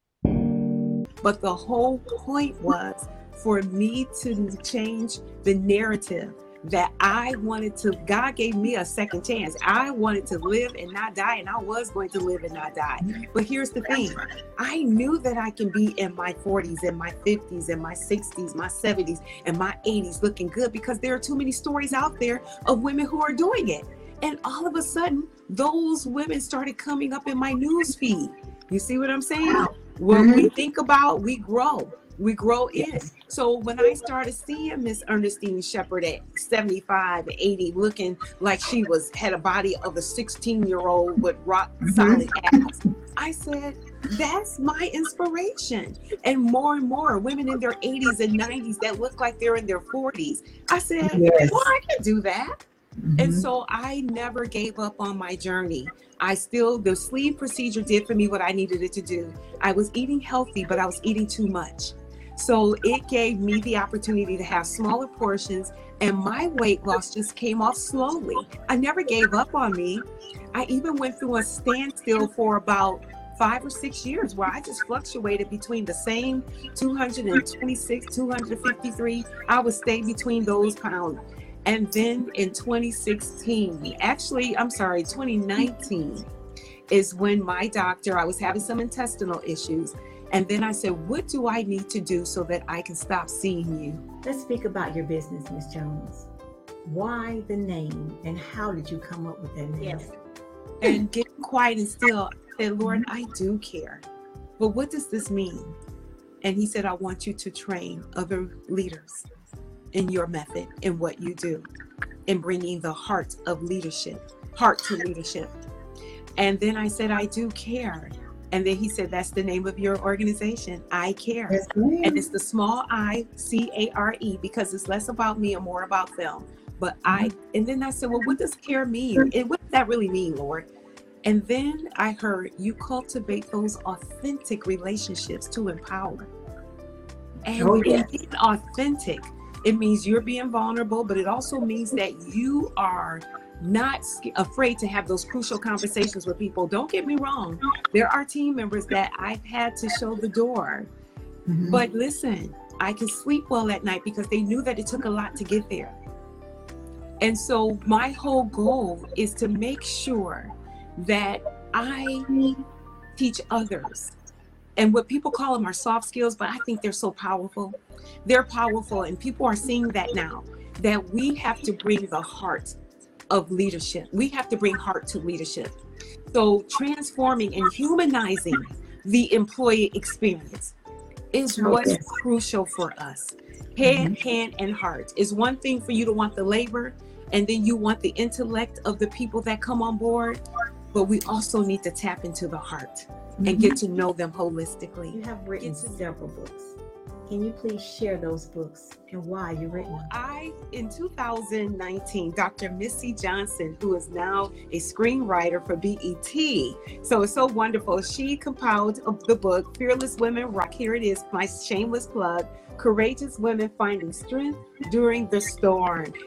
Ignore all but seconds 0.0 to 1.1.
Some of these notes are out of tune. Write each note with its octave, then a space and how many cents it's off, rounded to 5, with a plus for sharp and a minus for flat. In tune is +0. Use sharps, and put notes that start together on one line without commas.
D3 +0 G3 -30 A#3 +0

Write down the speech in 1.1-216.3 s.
But the whole point was for me to change the narrative that I wanted to, God gave me a second chance. I wanted to live and not die, and I was going to live and not die. But here's the thing I knew that I can be in my 40s, and my 50s, and my 60s, my 70s, and my 80s looking good because there are too many stories out there of women who are doing it. And all of a sudden, those women started coming up in my news feed. You see what I'm saying? When we mm-hmm. think about, we grow. We grow in. So when I started seeing Miss Ernestine Shepherd at 75, 80, looking like she was had a body of a 16 year old with rock solid abs, I said, that's my inspiration. And more and more women in their 80s and 90s that look like they're in their 40s. I said, Yes. well, I can do that. And Mhm. so I never gave up on my journey. I still, the sleeve procedure did for me what I needed it to do. I was eating healthy, but I was eating too much. So it gave me the opportunity to have smaller portions, and my weight loss just came off slowly. I never gave up on me. I even went through a standstill for about five or six years where I just fluctuated between the same 226, 253. I would stay between those pounds. And then in 2016, actually, I'm sorry, 2019 is when my doctor, I was having some intestinal issues. And then I said, What do I need to do so that I can stop seeing you? Let's speak about your business, Ms. Jones. Why the name and how did you come up with that name? Yes. And getting quiet and still, I said, Lord, I do care. But what does this mean? And he said, I want you to train other leaders in your method in what you do, in bringing the heart of leadership, heart to leadership. And then I said, I do care. And then he said, That's the name of your organization. I care. Yes. And it's the small I C A R E because it's less about me and more about them. But I, mm-hmm. and then I said, Well, what does care mean? And what does that really mean, Lord? And then I heard you cultivate those authentic relationships to empower. And Oh, yes. being authentic, it means you're being vulnerable, but it also means that you are not afraid to have those crucial conversations with people. Don't get me wrong, there are team members that I've had to show the door. Mhm. But listen, I can sleep well at night because they knew that it took a lot to get there. And so my whole goal is to make sure that I teach others. And what people call them are soft skills, but I think they're so powerful. They're powerful, and people are seeing that now that we have to bring the heart of leadership. We have to bring heart to leadership. So, transforming and humanizing the employee experience is what's yes. crucial for us. Head, hand, and heart is one thing for you to want the labor, and then you want the intellect of the people that come on board. But we also need to tap into the heart and Mhm. get to know them holistically. You have written several books. Can you please share those books and why you written them? I, in 2019, Dr. Missy Johnson, who is now a screenwriter for BET, so it's so wonderful. She compiled the book Fearless Women Rock. Here it is, my shameless plug. Courageous Women Finding Strength During the Storm.